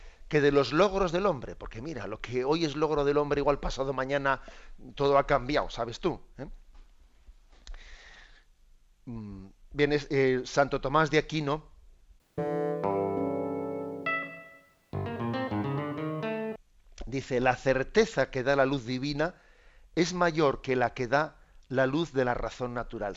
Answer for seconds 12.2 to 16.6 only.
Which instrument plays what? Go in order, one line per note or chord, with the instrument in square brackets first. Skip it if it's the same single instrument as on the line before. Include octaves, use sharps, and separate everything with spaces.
[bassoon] D3 [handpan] E3
[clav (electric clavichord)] G2 [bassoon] A4
[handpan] C#4
[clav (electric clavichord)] E5
G1
A#3
A#2
C4
G#2
C#3
D3
D#3
A3